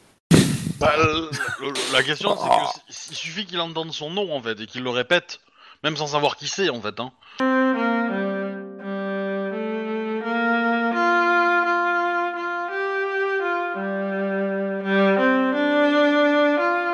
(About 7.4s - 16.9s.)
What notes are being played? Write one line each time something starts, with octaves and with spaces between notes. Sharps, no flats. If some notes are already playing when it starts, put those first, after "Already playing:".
Already playing: C4
A#3
G3
G3
A3
A#3
F4
F4
F4
G4
F4
G3
G3
C4
D4
F4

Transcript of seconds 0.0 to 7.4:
Bah, le- le- la question, c'est que s- il suffit qu'il entende son nom en fait et qu'il le répète, même sans savoir qui c'est en fait. Hein.